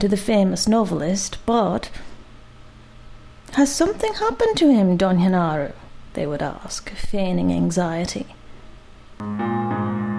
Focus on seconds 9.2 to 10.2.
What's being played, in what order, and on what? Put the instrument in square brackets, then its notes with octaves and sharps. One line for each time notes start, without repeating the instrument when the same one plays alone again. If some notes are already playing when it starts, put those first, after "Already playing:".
Already playing: [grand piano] G#2
A#2
G#2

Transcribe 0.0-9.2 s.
to the famous novelist, but. Has something happened to him, Don Genaro? they would ask, feigning anxiety.